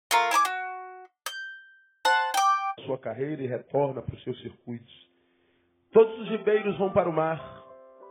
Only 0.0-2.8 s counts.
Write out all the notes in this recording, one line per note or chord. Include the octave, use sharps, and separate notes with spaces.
A3 F4 A#4
E4 G#5 B5 D6
F#4
G6
C5 F#5 A5
G5 D6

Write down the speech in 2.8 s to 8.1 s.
sua carreira e retorna para os seus circuitos. Todos os ribeiros vão para o mar,